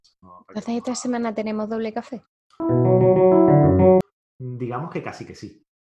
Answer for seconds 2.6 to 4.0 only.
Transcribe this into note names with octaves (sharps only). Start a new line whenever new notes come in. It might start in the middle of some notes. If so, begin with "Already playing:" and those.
Already playing: E4
B2
F#3
F#3
F#3
E4
D3
F#2
F#3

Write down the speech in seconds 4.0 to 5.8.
digamos que casi que sí.